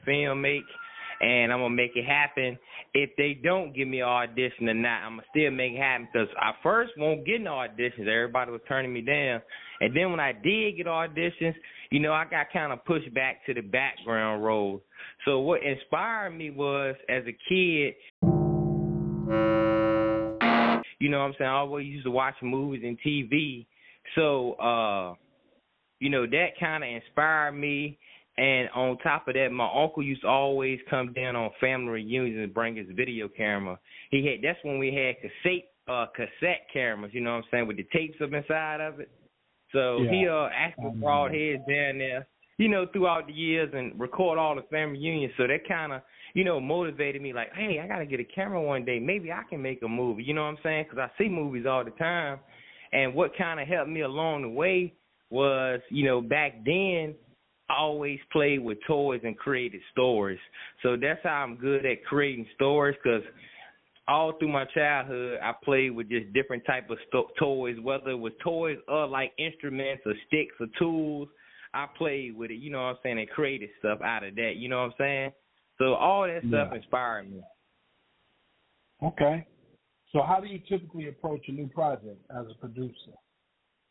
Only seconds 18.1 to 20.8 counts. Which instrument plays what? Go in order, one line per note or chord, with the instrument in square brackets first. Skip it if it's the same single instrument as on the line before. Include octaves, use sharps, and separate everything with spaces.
[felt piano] G#1 C#2
[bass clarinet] A2
[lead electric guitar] E2 A#2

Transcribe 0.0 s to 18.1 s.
film make and I'm gonna make it happen. If they don't give me an audition or not, I'm gonna still make it happen because I first won't get no auditions. Everybody was turning me down, and then when I did get auditions, you know, I got kind of pushed back to the background role. So what inspired me was as a kid,